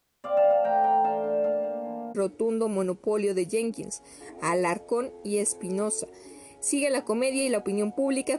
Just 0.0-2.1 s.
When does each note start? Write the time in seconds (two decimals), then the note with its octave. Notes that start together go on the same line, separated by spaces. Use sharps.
0.24 C4 D5 F5
0.37 F5 A5
0.44 E3
0.50 F5 A5
0.64 A3 G5 A#5
0.84 E3 G5 A#5
1.04 D3 F5 A5
1.24 D3
1.44 A#3 F5 A5
1.64 A#3
1.85 E3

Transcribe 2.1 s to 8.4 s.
rotundo monopolio de Jenkins, Alarcón y Espinosa. Sigue la comedia y la opinión pública